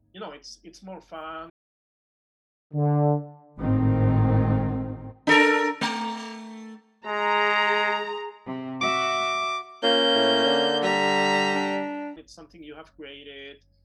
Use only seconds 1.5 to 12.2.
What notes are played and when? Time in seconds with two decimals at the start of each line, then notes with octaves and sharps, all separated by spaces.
2.74 D3
3.58 G#1 A2 D#3 C4
5.27 D4 A4 A#4
5.81 A3
7.06 G#3 G#4 A#5
8.46 C3
8.82 F#4 E5 D6
9.83 A#3 C#4 F4 G6
10.14 A2
10.46 D3
10.83 G3 A#5 B6
11.55 D4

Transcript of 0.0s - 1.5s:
you know it's it's more fun.